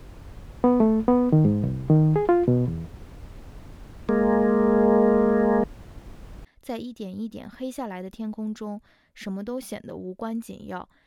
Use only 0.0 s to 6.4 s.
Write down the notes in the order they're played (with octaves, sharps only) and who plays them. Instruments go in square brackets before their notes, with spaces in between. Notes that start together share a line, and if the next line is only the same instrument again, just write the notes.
[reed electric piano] B3
A3
B3
D#3
G#2
C2
D#3
G#4
F4
B2
E2
[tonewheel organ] G#3 A#3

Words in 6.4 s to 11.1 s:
在一点一点黑下来的天空中，什么都显得无关紧要。